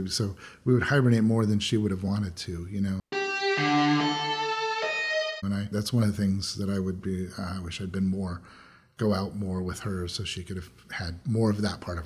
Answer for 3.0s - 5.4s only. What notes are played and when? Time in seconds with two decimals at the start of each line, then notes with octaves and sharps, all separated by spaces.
3.13 G4
3.57 D3
4.01 A4
4.83 D#5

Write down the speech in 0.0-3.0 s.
be So we would hibernate more than she would have wanted to, you know.